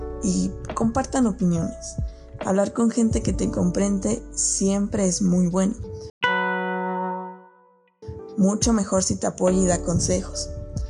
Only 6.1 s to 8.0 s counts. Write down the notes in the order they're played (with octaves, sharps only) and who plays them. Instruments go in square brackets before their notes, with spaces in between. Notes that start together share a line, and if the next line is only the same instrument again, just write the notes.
[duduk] F#3 [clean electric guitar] B4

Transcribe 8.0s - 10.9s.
Mucho mejor si te apoya y da consejos.